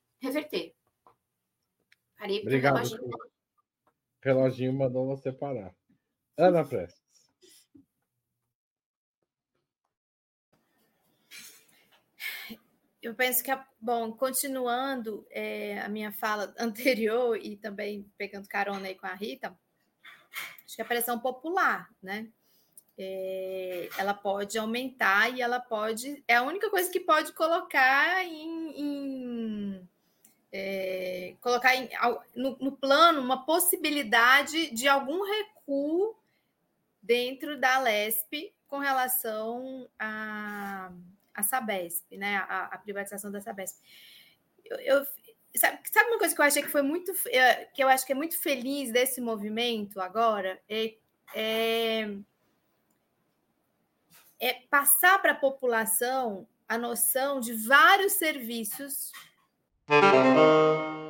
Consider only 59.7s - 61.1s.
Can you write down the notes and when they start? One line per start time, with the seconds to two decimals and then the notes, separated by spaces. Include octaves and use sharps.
59.90 D3
60.01 G3
60.12 C3
60.23 C4
60.34 D#3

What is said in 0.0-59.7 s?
reverter. Parei Obrigado. O reloginho. reloginho mandou você parar. Ana Prestes. Eu penso que, bom, continuando é, a minha fala anterior e também pegando carona aí com a Rita, que a pressão popular, né? É, ela pode aumentar e ela pode. É a única coisa que pode colocar em. em é, colocar em, no, no, plano uma possibilidade de algum recuo dentro da LESP com relação a, a Sabesp, né? A, a privatização da Sabesp. Eu, eu, Sabe, sabe, uma coisa que eu achei que foi muito é, que eu acho que é muito feliz desse movimento agora é, é, é passar para a população a noção de vários serviços,